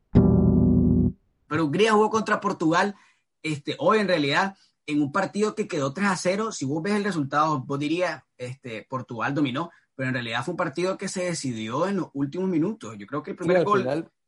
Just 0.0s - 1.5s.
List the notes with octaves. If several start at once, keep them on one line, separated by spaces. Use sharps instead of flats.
A#1 E2 B2 G3